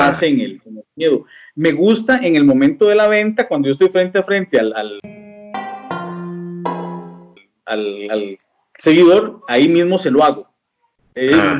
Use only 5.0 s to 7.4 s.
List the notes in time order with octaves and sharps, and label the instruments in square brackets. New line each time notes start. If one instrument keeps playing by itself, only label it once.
[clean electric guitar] G#3
[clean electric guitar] C4 [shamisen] G4
[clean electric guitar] F3 [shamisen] F4
[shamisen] C4 G#4 B5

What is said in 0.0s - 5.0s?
base en el, miedo. Me gusta en el momento de la venta, cuando yo estoy frente a frente al,